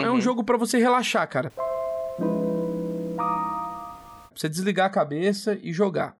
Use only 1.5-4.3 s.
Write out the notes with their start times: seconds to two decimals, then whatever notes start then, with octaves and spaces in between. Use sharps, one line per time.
1.57 C5 E5 C6
2.18 F3 G#3 C#4 D#4 E4 B4
3.18 F5 A#5 D6 D#6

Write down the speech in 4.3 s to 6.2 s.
Pra você desligar a cabeça e jogar.